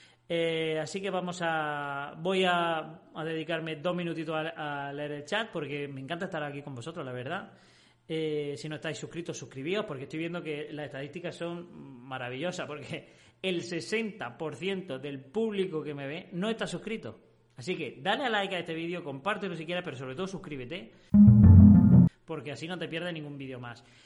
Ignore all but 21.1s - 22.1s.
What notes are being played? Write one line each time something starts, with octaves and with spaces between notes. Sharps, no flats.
G#3
A#2
F#2 F3 A3
G#3 B3
F3
C3 F3 F#3 B3